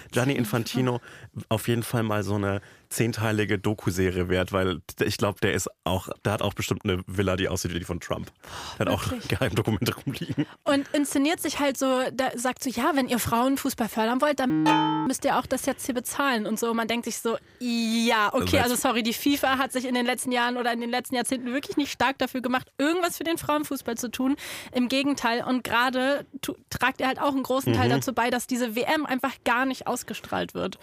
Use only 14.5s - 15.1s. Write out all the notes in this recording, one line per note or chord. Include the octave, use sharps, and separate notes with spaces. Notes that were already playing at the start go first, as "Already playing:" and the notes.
Already playing: D#3
G#3 D#4 A4